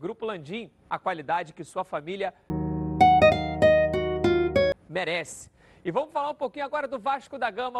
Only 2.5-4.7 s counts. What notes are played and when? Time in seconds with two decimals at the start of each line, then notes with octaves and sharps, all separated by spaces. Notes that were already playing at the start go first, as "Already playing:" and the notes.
Already playing: D#2 D#3 F#3
3.01 F#5
3.22 D#5
3.32 F5
3.62 D#5
3.93 F#4
4.24 F4
4.56 C#5